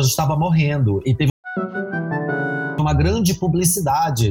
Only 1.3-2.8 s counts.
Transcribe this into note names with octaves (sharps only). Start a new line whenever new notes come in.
F#5
F#3 E5
G3 F#5
E3 G5
D3 A5
C#3 F#5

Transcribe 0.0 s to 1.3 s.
já estava morrendo. E teve